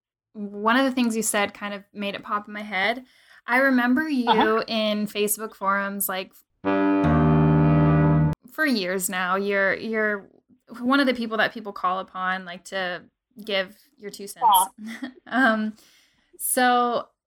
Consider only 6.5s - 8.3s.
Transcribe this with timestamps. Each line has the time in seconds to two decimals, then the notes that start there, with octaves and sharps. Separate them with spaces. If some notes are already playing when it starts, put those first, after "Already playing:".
6.66 G2
7.04 D#2